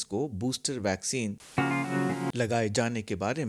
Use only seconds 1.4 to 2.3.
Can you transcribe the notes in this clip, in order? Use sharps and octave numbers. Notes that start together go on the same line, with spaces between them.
C#3 F3 A#3 F#4
F4
F#3 F#4
C#3 F3 A#3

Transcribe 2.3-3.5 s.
لگائے جانے کے بارے